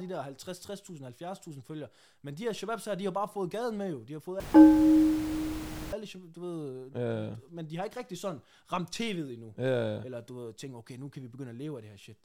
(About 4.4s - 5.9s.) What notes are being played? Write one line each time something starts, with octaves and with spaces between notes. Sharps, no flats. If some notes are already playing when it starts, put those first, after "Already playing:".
D#4 C#5